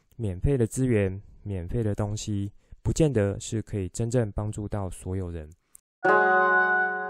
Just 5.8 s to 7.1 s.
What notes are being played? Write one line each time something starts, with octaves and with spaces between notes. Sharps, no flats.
F#3 G#3 F#5